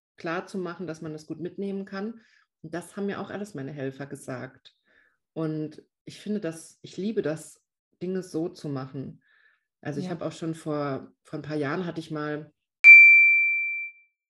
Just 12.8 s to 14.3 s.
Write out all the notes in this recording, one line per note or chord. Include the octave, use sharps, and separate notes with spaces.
D7